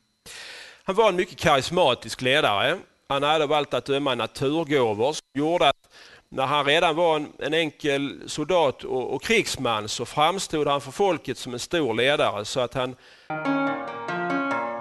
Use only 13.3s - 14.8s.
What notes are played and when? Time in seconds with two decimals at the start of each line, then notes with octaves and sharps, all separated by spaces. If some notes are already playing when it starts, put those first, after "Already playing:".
Already playing: D#3
13.45 C#4
13.67 A#2
13.88 A#3
14.08 F3
14.30 C#4
14.51 A#2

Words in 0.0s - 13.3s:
Han var en mycket karismatisk ledare. Han hade av allt att döma naturgåvor som gjorde att när han redan var en, en enkel soldat och, och, krigsman så framstod han för folket som en stor ledare så att han